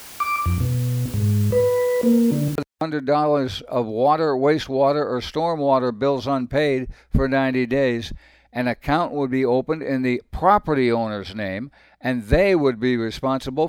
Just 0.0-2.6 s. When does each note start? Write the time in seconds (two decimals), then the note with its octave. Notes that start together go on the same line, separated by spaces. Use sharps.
0.20 D6
0.46 F2
0.60 B2
1.14 G#2
1.52 B4
2.03 A#3
2.32 D3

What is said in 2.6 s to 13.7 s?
$100 of water, wastewater, or stormwater bills unpaid for 90 days, an account would be opened in the property owner's name, and they would be responsible